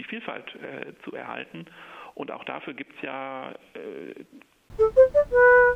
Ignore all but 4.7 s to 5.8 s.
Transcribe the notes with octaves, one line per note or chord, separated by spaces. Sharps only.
A4
C5
D5
B4